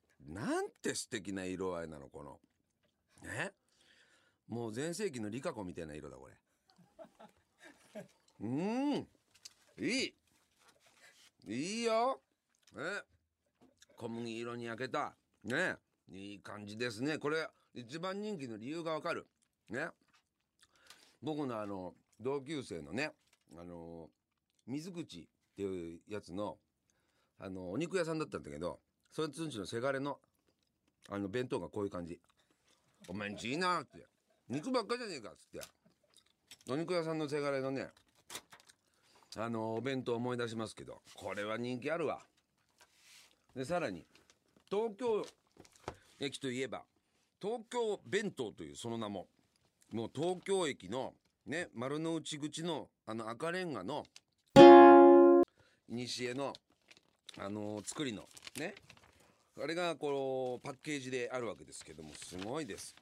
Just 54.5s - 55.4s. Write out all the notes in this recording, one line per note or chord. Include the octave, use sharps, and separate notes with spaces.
C#4 F4